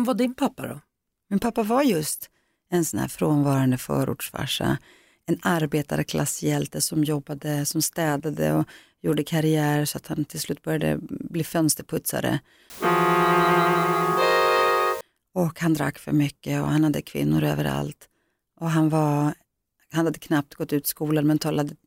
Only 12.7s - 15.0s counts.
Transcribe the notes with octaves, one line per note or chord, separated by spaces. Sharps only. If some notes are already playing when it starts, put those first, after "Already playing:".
E3 F3 F#4 G#4
A#4 C5 D#5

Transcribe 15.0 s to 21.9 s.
Och han drack för mycket och han hade kvinnor överallt. Och han, var, han hade knappt gått ut skolan men talade